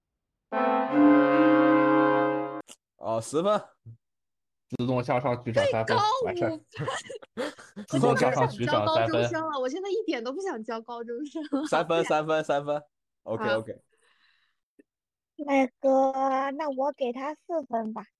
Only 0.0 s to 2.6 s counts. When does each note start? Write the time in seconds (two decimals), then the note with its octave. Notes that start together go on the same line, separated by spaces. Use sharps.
0.53 A3 B3 C4
0.91 C#3 C#4 D4 C5
1.33 D#4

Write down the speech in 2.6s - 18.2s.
呃，十分，自动向上取涨三分，完事儿。自我动向上现在不取想教高涨三分，中生了，我现在一点都不想教高中生了。三分，三分，三分，OK 好 OK。那个，那我给他四分吧。